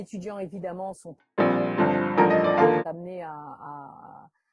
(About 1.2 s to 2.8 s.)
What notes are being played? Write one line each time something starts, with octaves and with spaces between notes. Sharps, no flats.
A#1 A#2 G3 C4
G1 G2 F3 C4
A1 G2 F3 A3 A#4
D#5
D5
D#2 D3 F3 A#3 F5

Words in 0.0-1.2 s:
étudiants, évidemment, sont